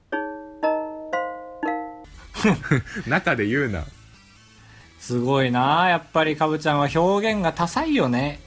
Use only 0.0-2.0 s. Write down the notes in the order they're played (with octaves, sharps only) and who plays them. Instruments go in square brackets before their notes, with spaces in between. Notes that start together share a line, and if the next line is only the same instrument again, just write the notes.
[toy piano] D#4 G#4 C#5
D#4 A#4 D#5 A#5
C5 F5 C6
D#4 A#4 F5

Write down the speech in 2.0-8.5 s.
中で言うな。すごいなやっぱりかぶちゃんは表現が多彩よね。